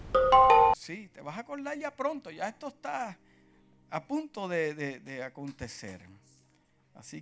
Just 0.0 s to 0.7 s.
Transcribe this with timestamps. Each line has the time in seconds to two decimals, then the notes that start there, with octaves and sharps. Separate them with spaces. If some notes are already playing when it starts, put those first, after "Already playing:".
0.15 C5 D#6
0.32 G5 C6
0.50 A#4 A5